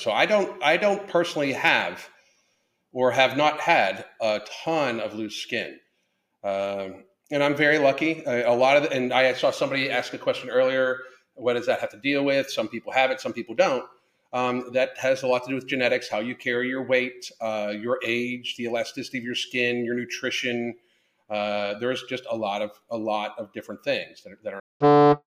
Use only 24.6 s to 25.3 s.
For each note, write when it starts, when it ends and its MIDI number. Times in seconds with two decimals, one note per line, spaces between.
24.82 25.12 50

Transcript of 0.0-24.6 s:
So I don't I don't personally have or have not had a ton of loose skin. Um, and I'm very lucky. A, a lot of the, and I saw somebody ask a question earlier, what does that have to deal with? Some people have it, some people don't. Um, that has a lot to do with genetics, how you carry your weight, uh, your age, the elasticity of your skin, your nutrition, uh, there's just a lot of a lot of different things that are, that are